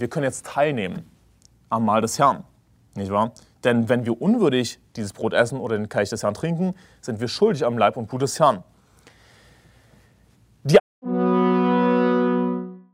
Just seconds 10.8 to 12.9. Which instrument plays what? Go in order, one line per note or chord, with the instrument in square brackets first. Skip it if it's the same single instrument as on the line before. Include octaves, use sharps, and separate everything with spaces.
[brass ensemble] F#3 B3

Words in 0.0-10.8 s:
wir können jetzt teilnehmen am Mahl des Herrn. Nicht wahr? Denn wenn wir unwürdig dieses Brot essen oder den Kelch des Herrn trinken, sind wir schuldig am Leib und Blut des Herrn. Die